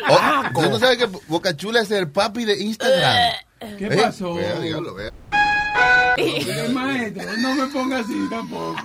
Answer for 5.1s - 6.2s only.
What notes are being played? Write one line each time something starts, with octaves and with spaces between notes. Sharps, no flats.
G#5
B4 F#5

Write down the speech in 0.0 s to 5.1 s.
Oh, ¿Usted no sabe que Boca Chula es el papi de Instagram? ¿Qué Eh, pasó? vea, dígalo, vea.